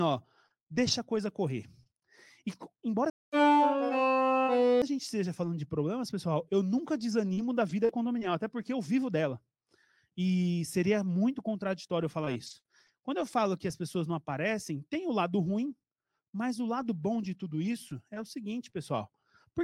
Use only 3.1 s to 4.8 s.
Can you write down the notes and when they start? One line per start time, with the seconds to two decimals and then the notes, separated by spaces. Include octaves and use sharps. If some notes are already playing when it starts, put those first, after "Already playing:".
3.33 D4
3.62 C#4
3.79 B3
3.91 C4
4.48 B3